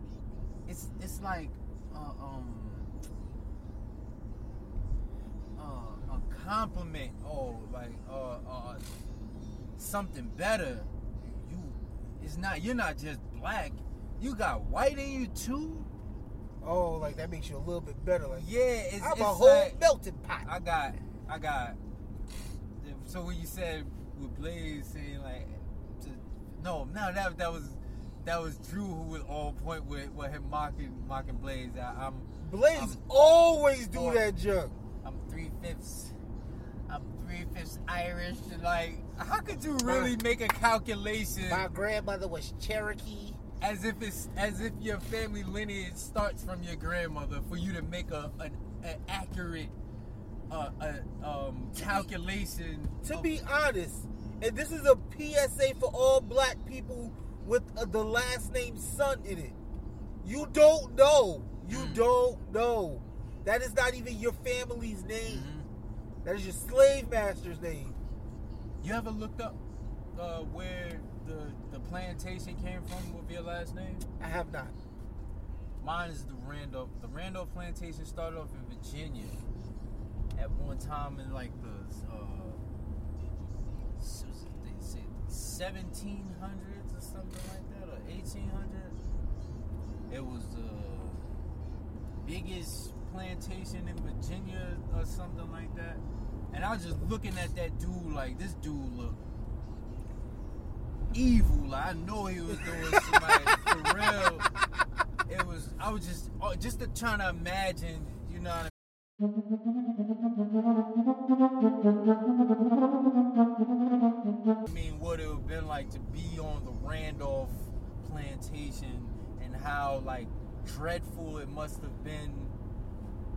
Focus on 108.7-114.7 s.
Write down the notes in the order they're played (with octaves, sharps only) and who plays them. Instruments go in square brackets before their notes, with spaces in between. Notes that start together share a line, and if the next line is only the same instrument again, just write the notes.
[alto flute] G#3
A3
A3
A#3
B3
A#3
G#3
A3
A#3
G#3
A3
A#3
A3
A#3
C4
C4
C4
A3
G#3
A3
B3
B3
A3
A3
B3
A#3
C#4
C4
C#4
C4
B3
A#3
A3
B3
B3
C4
B3
A#3
G#3
A3